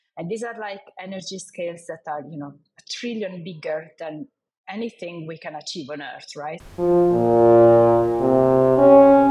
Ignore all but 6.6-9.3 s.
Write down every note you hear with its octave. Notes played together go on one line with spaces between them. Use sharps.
F3
A#2
C3
C#4